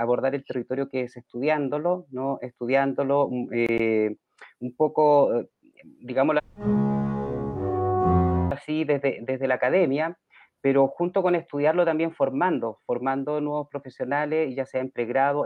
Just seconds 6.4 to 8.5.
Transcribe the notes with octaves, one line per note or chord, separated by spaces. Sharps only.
C#2 G#3
B2
G2 F#4
F2 F3